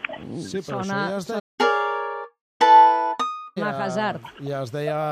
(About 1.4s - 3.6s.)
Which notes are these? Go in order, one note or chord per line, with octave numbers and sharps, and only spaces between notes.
G#4 A#4 C#5 D5
E4 A4 B4 A5
D#6